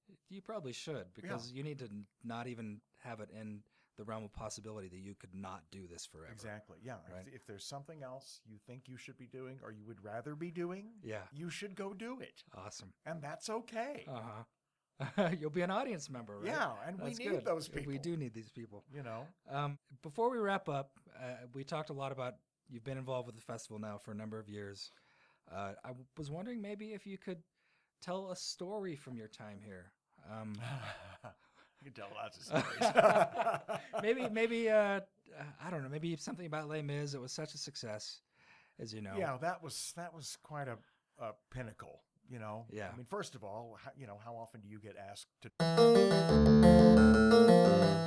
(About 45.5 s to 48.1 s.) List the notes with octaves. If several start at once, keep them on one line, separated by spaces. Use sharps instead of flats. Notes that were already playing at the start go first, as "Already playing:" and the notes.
E3
A#3
G3
E3
D2
D2
F3
D2
A2
A2
A#3
F3
G2
E3